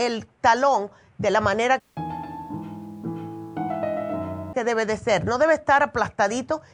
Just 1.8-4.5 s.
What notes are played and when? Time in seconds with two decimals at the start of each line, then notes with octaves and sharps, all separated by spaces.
1.97 E2 D#3 G#5
2.10 A5
2.23 A5
2.50 G#2 E3
3.03 A2 E3
3.56 G#2 E3 F#5
3.70 E5
3.83 D#5
3.97 E5
4.10 F#2 D#3 E5